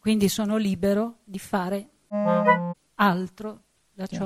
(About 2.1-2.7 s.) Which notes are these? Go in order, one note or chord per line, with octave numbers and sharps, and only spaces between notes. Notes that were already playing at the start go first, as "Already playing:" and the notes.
Already playing: G#3
F3
F3 B4 D#5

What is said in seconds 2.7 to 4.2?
altro da certo.